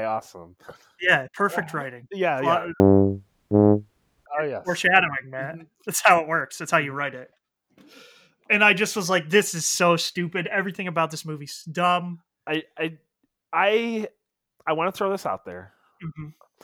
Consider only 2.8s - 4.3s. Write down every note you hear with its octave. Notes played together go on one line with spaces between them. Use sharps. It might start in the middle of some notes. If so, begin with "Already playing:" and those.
Already playing: G2
G#2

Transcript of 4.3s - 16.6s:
Oh yes. foreshadowing, man. That's how it works. That's how you write it. And I just was like, "This is so stupid. Everything about this movie's dumb." I I I I want to throw this out there. Mhm.